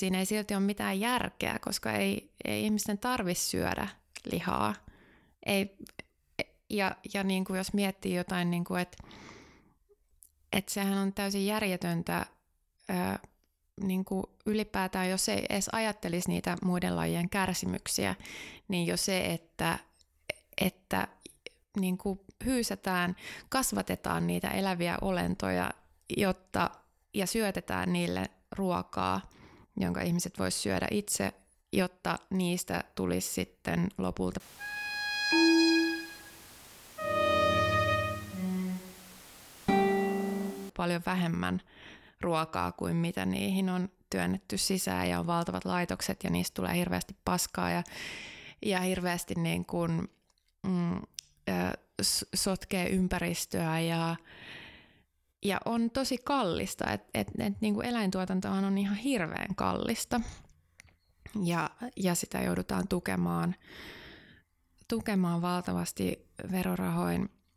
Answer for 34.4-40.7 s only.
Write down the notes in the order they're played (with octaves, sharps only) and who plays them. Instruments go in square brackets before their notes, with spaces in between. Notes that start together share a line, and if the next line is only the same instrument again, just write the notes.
[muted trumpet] G#5
[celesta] E4 D#7
[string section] F2 G#2 D5 [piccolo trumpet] D#5
[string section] F#3
[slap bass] G3 A3 C#4 [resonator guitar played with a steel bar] G4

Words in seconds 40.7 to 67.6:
paljon vähemmän ruokaa kuin mitä niihin on työnnetty sisään ja on valtavat laitokset ja niistä tulee hirveästi paskaa ja ja hirveästi niin kuin, mm, sotkee ympäristöä ja, ja on tosi kallista. Et, et, et, niin kuin eläintuotantohan on ihan hirveän kallista ja, ja sitä joudutaan tukemaan, tukemaan valtavasti verorahoin,